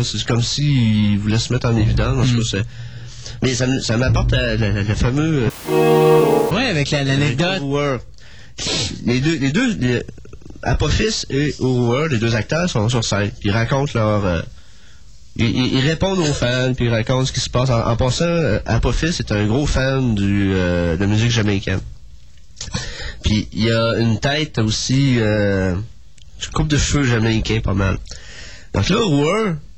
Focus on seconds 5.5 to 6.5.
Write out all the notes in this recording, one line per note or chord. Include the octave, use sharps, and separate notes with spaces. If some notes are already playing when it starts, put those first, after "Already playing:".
D#3 A#3 F#4
C#3 A3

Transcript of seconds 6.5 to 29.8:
Ouais, avec la- l'anecdote. Les deux, les deux, les- Apophis et Hoover, les deux acteurs, sont sur scène. Ils racontent leur. euh, ils, répondent aux fans, puis ils racontent ce qui se passe. En, en passant, euh, Apophis est un gros fan du, euh, de la musique jamaïcaine. Puis il y a une tête aussi, euh, une coupe de cheveux jamaïcain pas mal. Donc là, moment